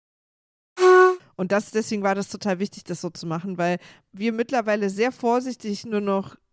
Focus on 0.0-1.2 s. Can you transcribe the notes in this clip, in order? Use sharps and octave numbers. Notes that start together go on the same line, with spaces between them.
F#4